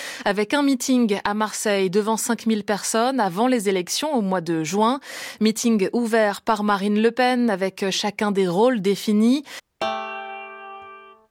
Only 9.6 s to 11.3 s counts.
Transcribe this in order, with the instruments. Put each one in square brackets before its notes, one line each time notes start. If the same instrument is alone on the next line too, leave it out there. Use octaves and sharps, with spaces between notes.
[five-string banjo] A3 [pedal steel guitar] G4 [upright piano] G5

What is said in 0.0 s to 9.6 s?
avec un meeting à Marseille devant 5000 personnes avant les élections au mois de juin. Meeting ouvert par Marine Le Pen avec chacun des rôles définis.